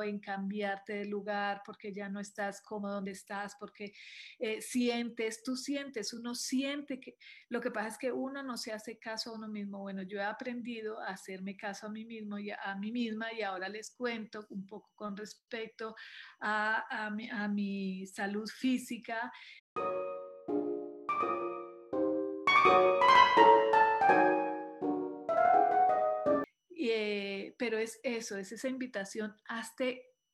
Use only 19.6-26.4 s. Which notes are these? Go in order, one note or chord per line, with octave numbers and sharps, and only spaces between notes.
F#4 A#4 C#5 D#6
D4 F4 G#4
D6
F4 A#4 C#5 D#6
D#4 G4 C5
C#6
D6
F#4 A#4 C#5 D#6
B5
C6
B5
E4 A4 C#5 A#5
A5
G5
D#4 F#4 A#4 C#5 G#5
D4 F#4 A#4
E5
F5
F#5
E4 G#4 B4 G5
F#5
D#5
C#4 E4 G#4 D5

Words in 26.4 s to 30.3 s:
Eh, pero es eso, es esa invitación, hazte